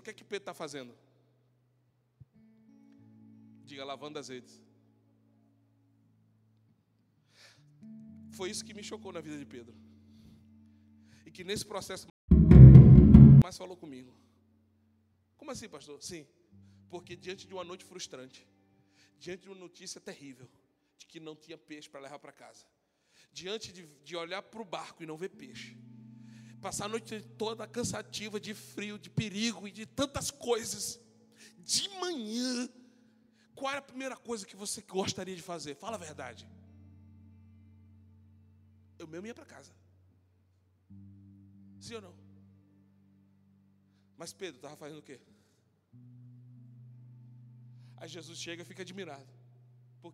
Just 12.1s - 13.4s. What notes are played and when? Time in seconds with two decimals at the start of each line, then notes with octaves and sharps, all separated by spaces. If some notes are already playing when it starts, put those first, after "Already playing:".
12.31 D#3
12.51 C2 B2
12.75 D3
12.95 E1 C4
13.14 C#3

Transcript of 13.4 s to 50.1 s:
mais falou comigo. Como assim, pastor? Sim, porque diante de uma noite frustrante, diante de uma notícia terrível, de que não tinha peixe para levar para casa, diante de, de olhar para o barco e não ver peixe, passar a noite toda cansativa, de frio, de perigo e de tantas coisas, de manhã, qual é a primeira coisa que você gostaria de fazer? Fala a verdade. Eu mesmo ia para casa. Sim ou não? Mas Pedro estava fazendo o quê? Aí Jesus chega e fica admirado. Por